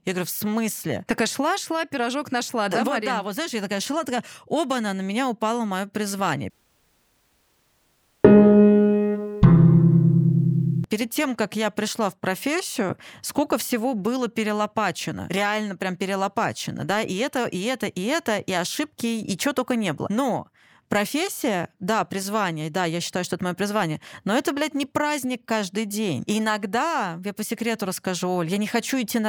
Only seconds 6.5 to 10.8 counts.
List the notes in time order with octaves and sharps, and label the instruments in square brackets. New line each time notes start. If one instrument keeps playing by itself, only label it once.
[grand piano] G#3
[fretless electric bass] C3 E3 F3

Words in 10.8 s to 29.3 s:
Перед тем, как я пришла в профессию, сколько всего было перелопачено, реально прям перелопачено, да, и это, и это, и это, и ошибки, и чего только не было. Но профессия, да, призвание, да, я считаю, что это мое призвание, но это, блядь, не праздник каждый день. И иногда, я по секрету расскажу, Оль, я не хочу идти на